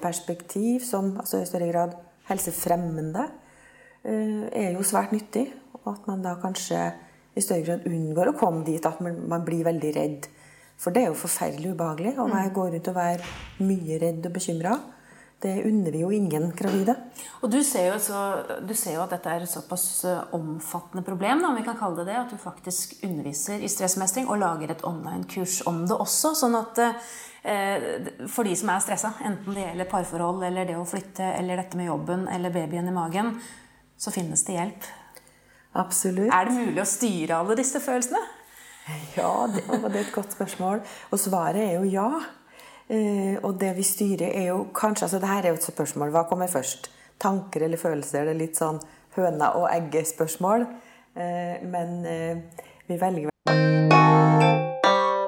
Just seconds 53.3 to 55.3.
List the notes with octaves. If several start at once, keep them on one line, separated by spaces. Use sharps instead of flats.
D#3 C4 G5
A#3 C4 F#4 A4 G#5
C5 G5 E7
G3 C5 C#6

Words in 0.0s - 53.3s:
perspektiv, som altså i større grad helsefremmende, er jo svært nyttig. Og at man da kanskje i større grad unngår å komme dit at man, blir veldig redd. For det er jo forferdelig ubehagelig å mm. gå rundt og være mye redd og bekymra. Det unner vi jo ingen gravide. Og du ser, jo, så, du ser jo at dette er et såpass eh, omfattende problem, da, om vi kan kalle det det, at du faktisk underviser i stressmestring og lager et online-kurs om det også. Sånn at eh, for de som er stressa, enten det gjelder parforhold eller det å flytte eller dette med jobben eller babyen i magen, så finnes det hjelp. Absolutt. Er det mulig å styre alle disse følelsene? Ja, det, det er et godt spørsmål. Og svaret er jo ja. Eh, og det vi styrer, er jo kanskje altså det her er jo et spørsmål. Hva kommer først? Tanker eller følelser? Det er litt sånn høna og egget-spørsmål. Eh, men eh, vi velger